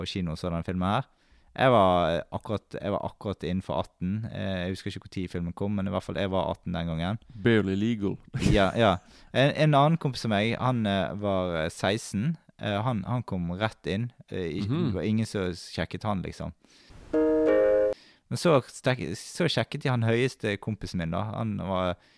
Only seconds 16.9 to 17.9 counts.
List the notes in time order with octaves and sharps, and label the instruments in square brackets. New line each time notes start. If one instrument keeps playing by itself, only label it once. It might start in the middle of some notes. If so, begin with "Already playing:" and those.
[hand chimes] D#4 A#4 D#5
G#4 C5 D#5